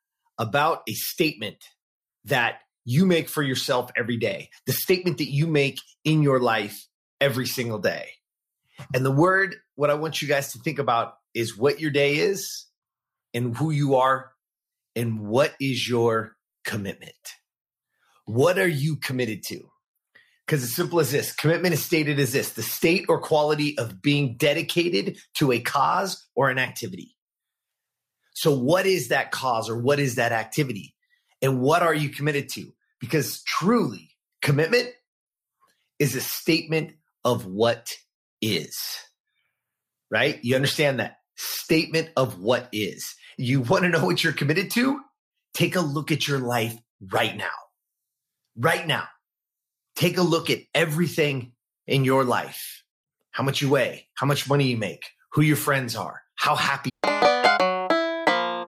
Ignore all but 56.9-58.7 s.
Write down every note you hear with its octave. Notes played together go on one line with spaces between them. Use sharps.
G#3 D4
B3 D5
G#3 F5 F#5
F#3
E4
F3 A#3 B5